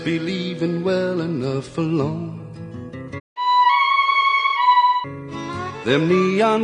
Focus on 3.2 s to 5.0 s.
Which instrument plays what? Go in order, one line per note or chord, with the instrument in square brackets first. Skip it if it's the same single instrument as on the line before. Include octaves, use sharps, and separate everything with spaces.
[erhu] B5
C#6
B5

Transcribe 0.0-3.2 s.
be leaving well enough alone.